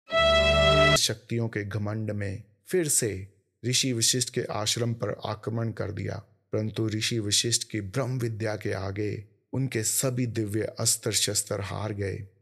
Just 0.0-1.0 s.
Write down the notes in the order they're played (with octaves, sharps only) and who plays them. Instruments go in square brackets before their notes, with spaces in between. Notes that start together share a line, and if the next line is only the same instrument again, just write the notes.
[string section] D2 D3 G3 E5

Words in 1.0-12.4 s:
शक्तियों के घमंड में फिर से ऋषि विशिष्ट के आश्रम पर आक्रमण कर दिया। परंतु ऋषि विशिष्ट की ब्रह्म विद्या के आगे उनके सभी दिव्य अस्त्र शस्त्र हार गए।